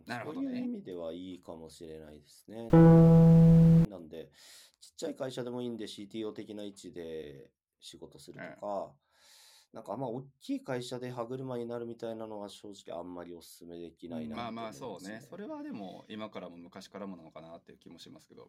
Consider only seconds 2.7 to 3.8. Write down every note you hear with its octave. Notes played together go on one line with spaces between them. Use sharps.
E3